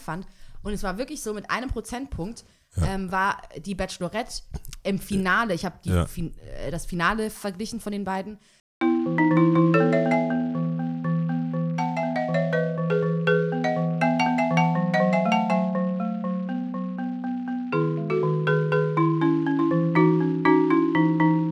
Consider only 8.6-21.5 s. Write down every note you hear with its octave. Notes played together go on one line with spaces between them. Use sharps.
B3 E4
E3
D#4
E3
E4
E3 E4
A4 C#5
B3
C#5 E5
B3
E5 G#5
B3
E3
B3
E3
B3
E3
B3 F#5 A5
E5 G#5
B3
D#5 F#5
E3
C#5 E5
E3 B4 D#5
E3
G#4 B4
E3
E3 G#4 B4
B3
D#5 F#5
E3
B3 E5 G#5
F#5 A5
B3
E5 G#5
E3
F#5 A5
F#3
D#5 F#5
F#3
E5 G#5
A3
F#5 A5
F#3 E5 G#5
F#3
A3
F#3
B3
F#3
B3
B3
B3
D#3 E4 G#4
G#3
F#4 A4
D#3
D#3 G#4 B4
D#3 G#4 B4
D#3 E4
C#4 E4
C#4
E4
E3
E3 D#4 F#4
C#4
C#4 D#4 F#4
C#4 E4
E3 D#4
E3 D#4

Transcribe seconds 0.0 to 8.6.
fand. Und es war wirklich so, mit einem Prozentpunkt ähm, war die Bachelorette im Finale, ich habe Ja. fin äh, das Finale verglichen von den beiden,